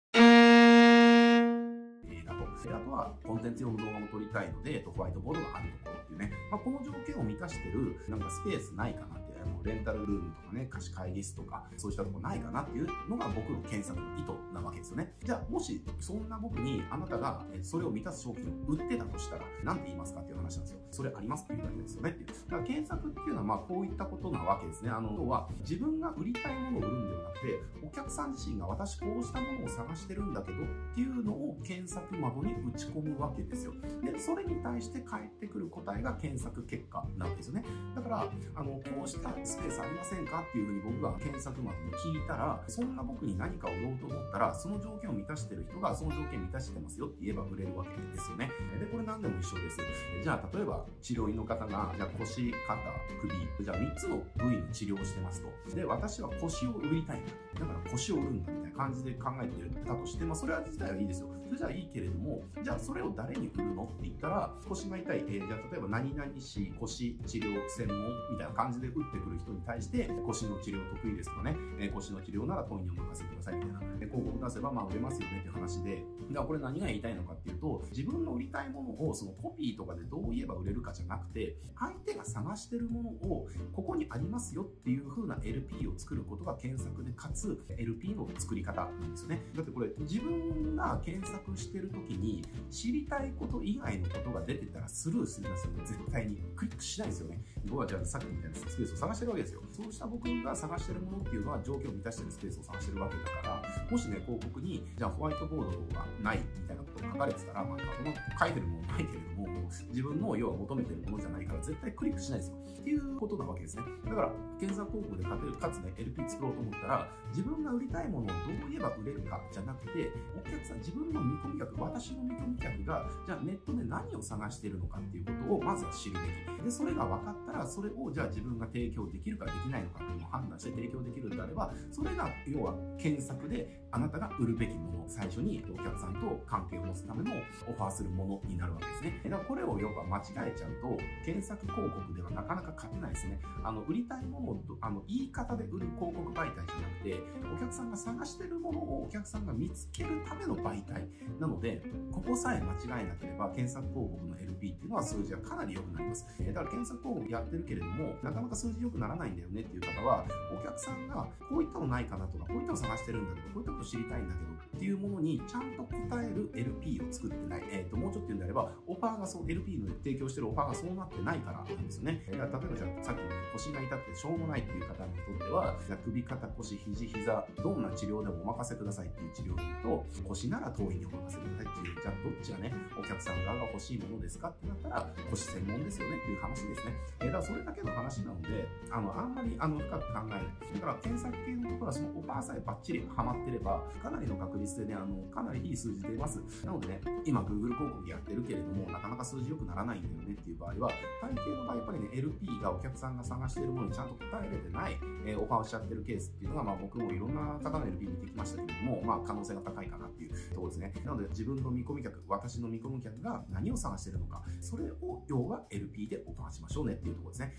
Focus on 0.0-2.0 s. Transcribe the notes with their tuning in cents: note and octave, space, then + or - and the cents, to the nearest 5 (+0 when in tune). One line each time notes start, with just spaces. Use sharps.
A#3 +15